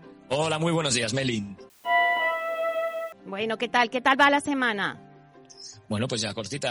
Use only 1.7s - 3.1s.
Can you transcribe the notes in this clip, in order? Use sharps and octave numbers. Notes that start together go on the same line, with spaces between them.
F5 B5
E5